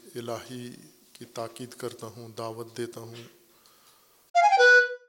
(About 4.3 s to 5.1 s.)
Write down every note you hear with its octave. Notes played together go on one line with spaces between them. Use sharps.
F5
G#5
G5
B4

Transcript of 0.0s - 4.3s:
الہی کی تاکید کرتا ہوں، دعوت دیتا ہوں۔